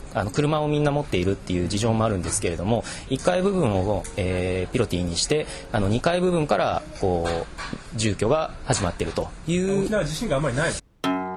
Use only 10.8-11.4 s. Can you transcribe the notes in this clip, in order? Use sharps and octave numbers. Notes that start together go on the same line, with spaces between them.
F#2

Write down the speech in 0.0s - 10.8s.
あの車をみんな持っているっていう事情もあるんですけれども1階部分を、えー、ピロティにしてあの2階部分からこう住居が始まっているという沖縄地震があんまりない。